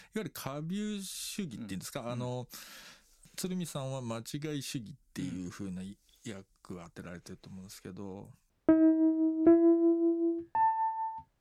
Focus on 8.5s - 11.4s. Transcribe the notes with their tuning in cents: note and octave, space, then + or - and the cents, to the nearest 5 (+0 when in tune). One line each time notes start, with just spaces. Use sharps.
D#4 +45
E4 +30
A5 +20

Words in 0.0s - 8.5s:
ゆる過ビ主義っていうんですか、うん、あの鶴見さんは間違い主義っていうふうな役を当てられてると思うんですけど。